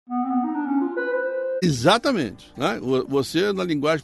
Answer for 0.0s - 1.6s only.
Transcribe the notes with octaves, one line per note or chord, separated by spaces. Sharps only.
B3
C4
B3
D#4
D4
C#4
F4
B4
C5